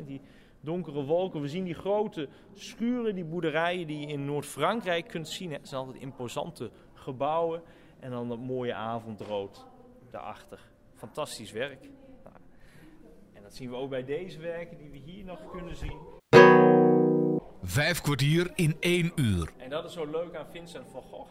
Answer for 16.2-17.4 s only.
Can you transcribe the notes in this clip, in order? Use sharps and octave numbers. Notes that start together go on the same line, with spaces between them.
D#3 F#3 B3 C#5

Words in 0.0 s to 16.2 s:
Die donkere wolken. We zien die grote schuren, die boerderijen die je in Noord-Frankrijk kunt zien. Het zijn altijd imposante gebouwen. En dan dat mooie avondrood daarachter. Fantastisch werk. Nou, en dat zien we ook bij deze werken die we hier nog kunnen zien.